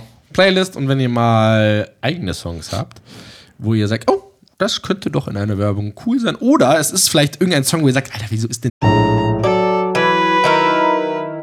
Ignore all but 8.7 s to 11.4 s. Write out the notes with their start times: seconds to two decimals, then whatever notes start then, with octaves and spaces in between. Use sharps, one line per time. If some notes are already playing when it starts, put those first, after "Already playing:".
8.82 A#1 A2 G#3 A#5
9.44 F#3 A4 D5
9.95 E3 B4
10.44 D#3 E4 A#4